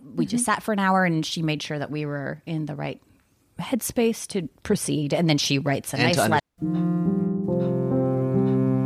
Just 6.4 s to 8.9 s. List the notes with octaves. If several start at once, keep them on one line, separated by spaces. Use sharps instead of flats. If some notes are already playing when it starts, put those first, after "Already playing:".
D#3 F3
G3
C3 F3
C4
G3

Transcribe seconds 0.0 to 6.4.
We Mm-hmm. just sat for an hour, and she made sure that we were in the right headspace to proceed. And then she writes a and nice to letter.